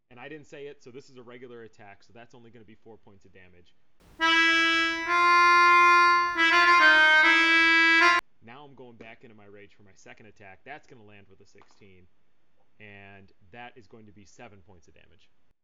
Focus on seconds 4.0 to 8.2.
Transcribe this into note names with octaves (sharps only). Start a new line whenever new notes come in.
E4
F4
E4
F4
F4
D#4
E4
F4